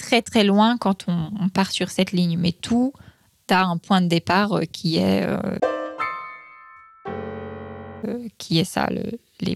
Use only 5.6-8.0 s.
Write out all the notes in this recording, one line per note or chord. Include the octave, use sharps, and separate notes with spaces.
D#4 C5 D5 E5
C6 D#6 E6 A6 C7 C#7
F#1 A3 G4